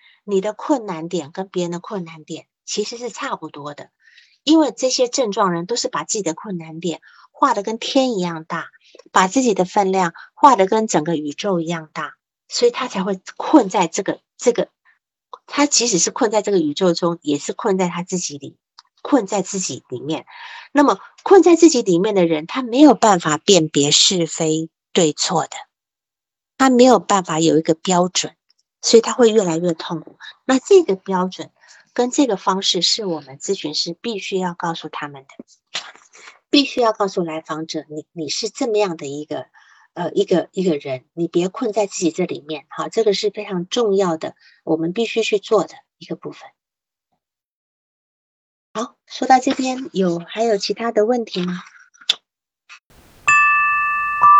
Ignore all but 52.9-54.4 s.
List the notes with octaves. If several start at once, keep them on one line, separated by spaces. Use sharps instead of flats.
D6 A6 E7
B5 D6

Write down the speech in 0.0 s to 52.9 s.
你的困难点跟别人的困难点。其实是差不多的，因为这些症状人都是把自己的困难点画的跟天一样大，把自己的分量画的跟整个宇宙一样大，所以他才会困在这个这个，他即使是困在这个宇宙中，也是困在他自己里，困在自己里面。那么困在自己里面的人，他没有办法辨别是非对错的，他没有办法有一个标准，所以他会越来越痛苦。那这个标准。跟这个方式是我们咨询师必须要告诉他们的，必须要告诉来访者，你你是这么样的一个呃一个一个人，你别困在自己这里面，好，这个是非常重要的，我们必须去做的一个部分。好，说到这边有还有其他的问题吗？